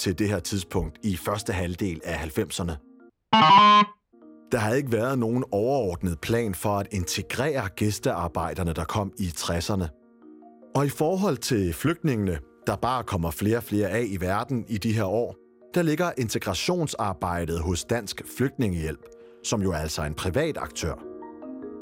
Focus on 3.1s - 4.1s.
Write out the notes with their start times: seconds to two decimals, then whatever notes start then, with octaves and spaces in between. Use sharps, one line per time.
3.33 A3
3.42 D#3
3.50 G3
3.58 G#3